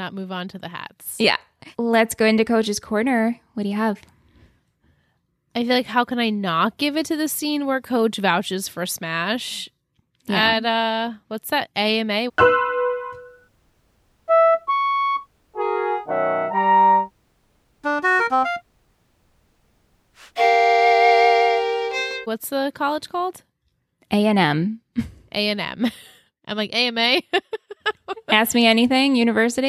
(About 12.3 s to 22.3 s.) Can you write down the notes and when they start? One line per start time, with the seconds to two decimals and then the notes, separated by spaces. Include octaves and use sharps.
12.38 B4 C6 E6 F#6
14.30 E5
14.69 C#6
15.57 F#4 G#4 A#4
16.08 B2 D#3 F#3 C#4 E5 F#5
16.51 G3 A#5
17.85 D4
18.03 F#4
18.20 A#4
18.31 C4
18.45 F5
20.37 G4 A#4 F5
21.93 C5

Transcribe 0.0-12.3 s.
not move on to the hats. Yeah. Let's go into Coach's Corner. What do you have? I feel like how can I not give it to the scene where Coach vouches for Smash Yeah. at uh what's that AMA?